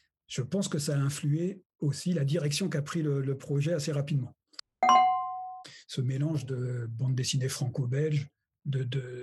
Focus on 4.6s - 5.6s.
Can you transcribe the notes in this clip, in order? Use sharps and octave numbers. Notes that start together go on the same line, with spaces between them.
F#5
C6
F#5